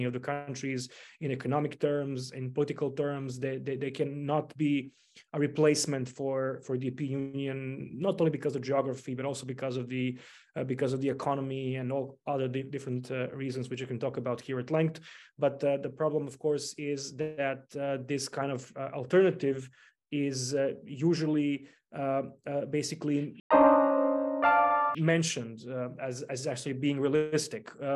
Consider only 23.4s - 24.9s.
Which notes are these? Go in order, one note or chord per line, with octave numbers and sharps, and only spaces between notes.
C#4 D4 C5 D#5 A#5
D5 F5 A5 D6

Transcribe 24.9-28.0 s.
mentioned uh, as, as actually being realistic.